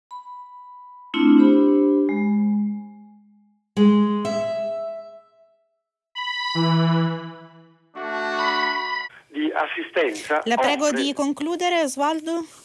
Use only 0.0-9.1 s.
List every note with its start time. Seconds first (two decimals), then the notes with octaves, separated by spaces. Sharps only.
0.11 B5
1.14 A3 C4 D4 E4 F4
1.37 D4 G4 C5 B5
2.09 G#3
3.77 G#3
4.25 E5
6.15 B5
6.55 E3
7.95 A3 D4 F#4
8.39 B5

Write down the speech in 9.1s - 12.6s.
di assistenza. La prego offre... di concludere Osvaldo.